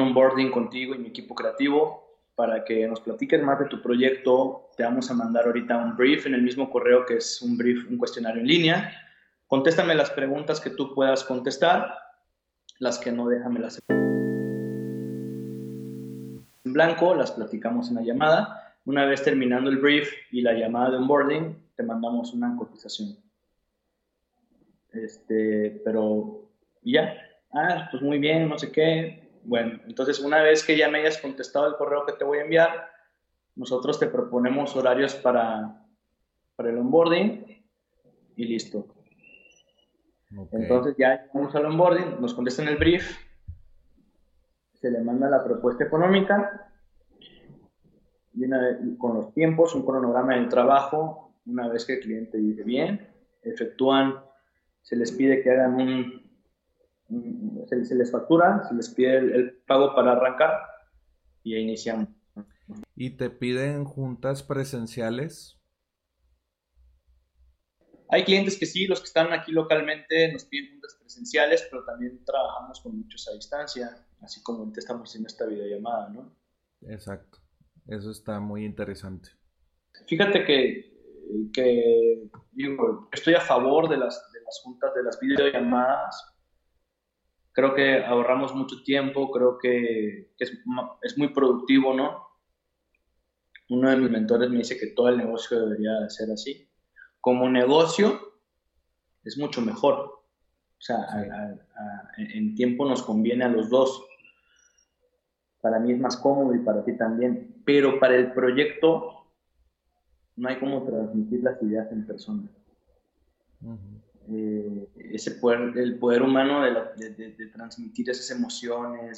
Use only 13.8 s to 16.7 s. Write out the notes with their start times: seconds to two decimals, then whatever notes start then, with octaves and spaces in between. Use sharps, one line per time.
13.89 C3 G#3 C4 E4 A4 A6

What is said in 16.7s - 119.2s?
en blanco, las platicamos en la llamada. Una vez terminando el brief y la llamada de onboarding, te mandamos una cotización. Este, pero ya, ah, pues muy bien, no sé qué. Bueno, entonces una vez que ya me hayas contestado el correo que te voy a enviar, nosotros te proponemos horarios para, para el onboarding y listo. Entonces ya vamos al onboarding, nos contestan el brief, se le manda la propuesta económica, viene con los tiempos, un cronograma del trabajo, una vez que el cliente dice bien, efectúan, se les pide que hagan un, se, les factura, se les pide el, pago para arrancar y iniciamos. ¿Y te piden juntas presenciales? Hay clientes que sí, los que están aquí localmente nos piden juntas presenciales, pero también trabajamos con muchos a distancia, así como te estamos haciendo esta videollamada, ¿no? Exacto, eso está muy interesante. Fíjate que que digo, estoy a favor de las, de las juntas, de las videollamadas. Creo que ahorramos mucho tiempo, creo que es, es muy productivo, ¿no? Uno de mis mentores me dice que todo el negocio debería ser así. Como negocio es mucho mejor. O sea, en tiempo nos conviene a los dos. Para mí es más cómodo y para ti también. Pero para el proyecto no hay como transmitir las ideas en persona. Eh, ese poder, el poder humano de, transmitir esas emociones,